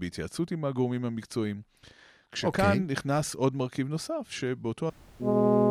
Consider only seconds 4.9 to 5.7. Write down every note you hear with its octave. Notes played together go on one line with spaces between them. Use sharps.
B2 G#3